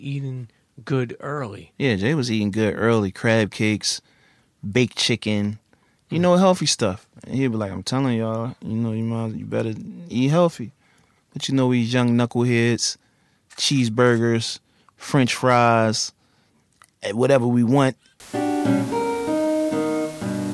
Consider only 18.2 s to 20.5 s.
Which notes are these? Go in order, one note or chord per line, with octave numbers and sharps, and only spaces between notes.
D4 F#4 G4
B2 G3 C#4
E2 A#4
D#4
D#3 B3 D#4
G2 B2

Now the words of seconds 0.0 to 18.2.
eating good early. Yeah, Jay was eating good early, crab cakes, baked chicken, you know, healthy stuff. And he'd be like, I'm telling y'all, you know, you might, you better eat healthy. But you know, these young knuckleheads, cheeseburgers, french fries, eh, whatever we want